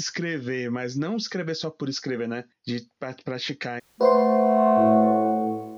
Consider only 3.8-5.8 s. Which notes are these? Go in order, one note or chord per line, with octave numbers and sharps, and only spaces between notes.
A3 F#4 B4 C5 C6
A2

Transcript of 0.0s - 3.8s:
escrever, mas não escrever só por escrever, né? De praticar.